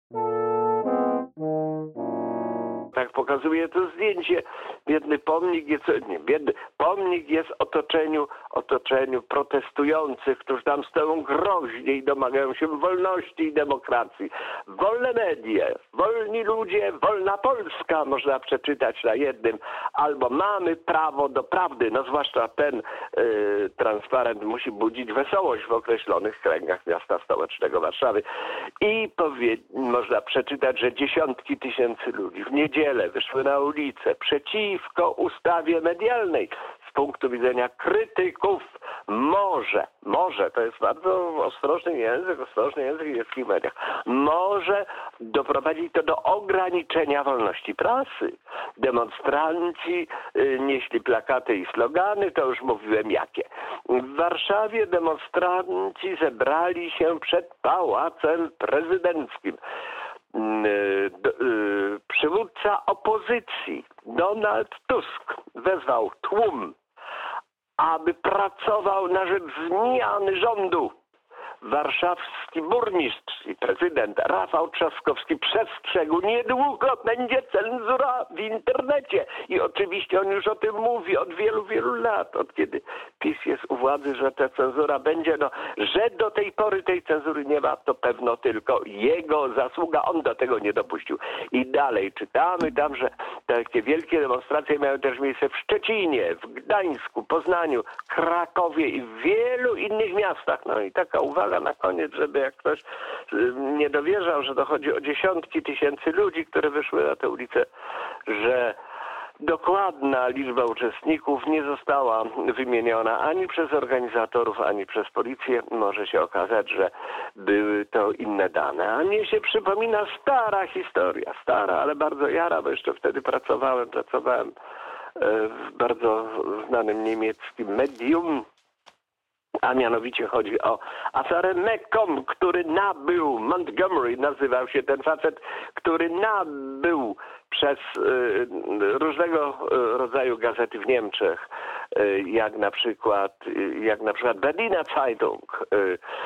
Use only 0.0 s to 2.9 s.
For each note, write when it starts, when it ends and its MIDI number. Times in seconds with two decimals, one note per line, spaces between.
0.13 0.80 46
0.13 0.80 69
0.83 1.20 37
0.83 1.20 56
0.83 1.20 59
0.83 1.20 60
1.39 1.86 51
1.96 2.84 42
1.96 2.84 46
1.96 2.84 58
1.96 2.84 61
1.96 2.84 63
1.96 2.84 64